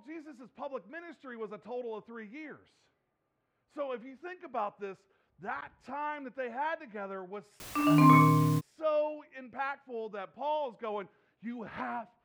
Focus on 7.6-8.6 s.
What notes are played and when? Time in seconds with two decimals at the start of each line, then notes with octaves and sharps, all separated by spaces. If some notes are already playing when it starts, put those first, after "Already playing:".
7.75 D4
7.87 D#3
7.98 C4
8.10 A#2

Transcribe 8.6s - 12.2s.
so impactful that Paul's going, You have